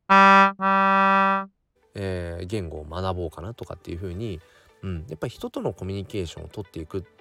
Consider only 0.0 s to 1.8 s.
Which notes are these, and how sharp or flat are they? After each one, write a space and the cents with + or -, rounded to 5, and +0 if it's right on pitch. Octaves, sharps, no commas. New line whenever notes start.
G3 -5
G3 -15